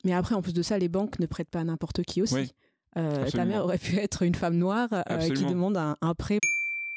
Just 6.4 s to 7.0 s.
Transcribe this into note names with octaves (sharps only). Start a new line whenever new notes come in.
D7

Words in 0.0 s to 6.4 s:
Mais après, en plus de ça, les banques ne prêtent pas à n'importe qui aussi. Euh, ta mère aurait pu être une femme noire euh, qui demande un, un prêt,